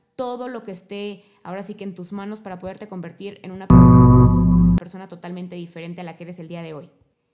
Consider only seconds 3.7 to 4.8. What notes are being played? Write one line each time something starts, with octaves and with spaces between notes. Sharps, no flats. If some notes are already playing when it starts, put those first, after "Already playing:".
Already playing: A1 G#2 B2 F3